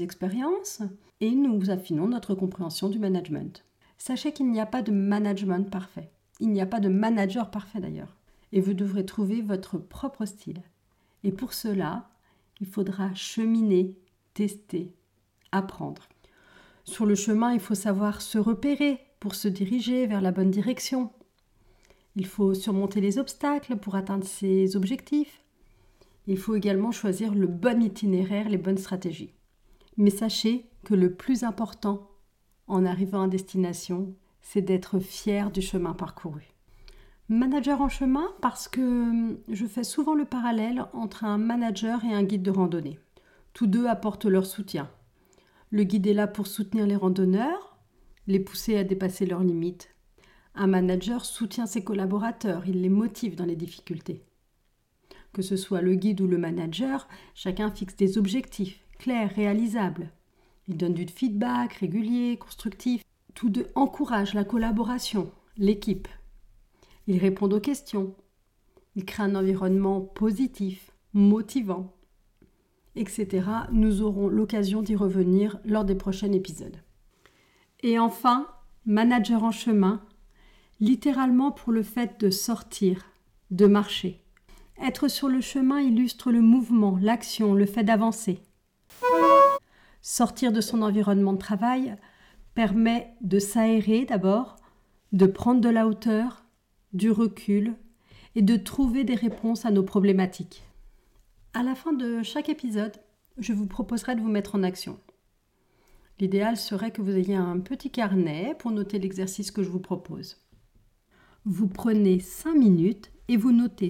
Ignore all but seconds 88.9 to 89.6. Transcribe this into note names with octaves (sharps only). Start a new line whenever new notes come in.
B4
E4
C#5